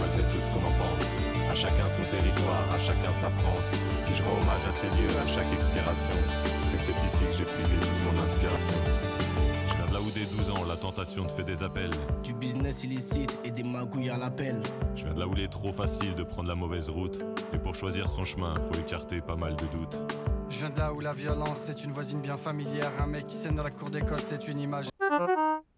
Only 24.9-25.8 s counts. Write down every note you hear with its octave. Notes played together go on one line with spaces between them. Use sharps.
G4
D4
F3
F#4
D#4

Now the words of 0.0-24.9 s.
malgré tout ce qu'on en pense. À chacun son territoire, à chacun sa France. Si je rends hommage à ces lieux à chaque expiration, c'est que c'est ici que j'ai puisé toute mon inspiration. Je viens de là où dès 12 ans la tentation te fait des appels. Du business illicite et des magouilles à l'appel. Je viens de là où il est trop facile de prendre la mauvaise route. Et pour choisir son chemin, faut écarter pas mal de doutes. Je viens de là où la violence c'est une voisine bien familière. Un mec qui scène dans la cour d'école, c'est une image